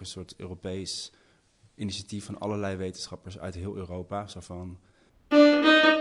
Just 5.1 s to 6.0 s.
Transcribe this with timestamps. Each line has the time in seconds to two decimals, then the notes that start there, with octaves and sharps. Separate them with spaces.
5.32 D4
5.63 D#4